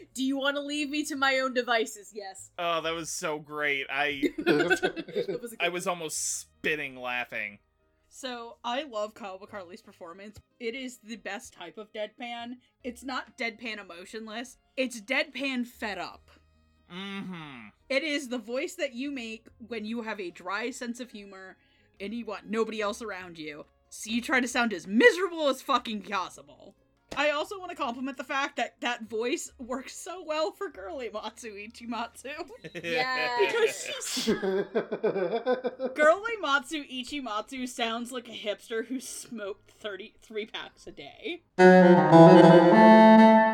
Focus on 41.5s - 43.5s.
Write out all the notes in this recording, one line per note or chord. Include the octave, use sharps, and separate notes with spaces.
F#3
F3
D#3
E3
F#3
F3
E3
F3
A3
A3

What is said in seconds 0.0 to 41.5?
Do you want to leave me to my own devices? Yes. Oh, that was so great. I That was a I good- was almost spitting laughing. So I love Kyle McCarley's performance. It is the best type of deadpan. It's not deadpan emotionless. It's deadpan fed up. Mm-hmm. It is the voice that you make when you have a dry sense of humor and you want nobody else around you. So you try to sound as miserable as fucking possible. I also want to compliment the fact that that voice works so well for girly Matsu Ichimatsu. Yes. girly Matsu Ichimatsu sounds like a hipster who smoked 33 packs a day.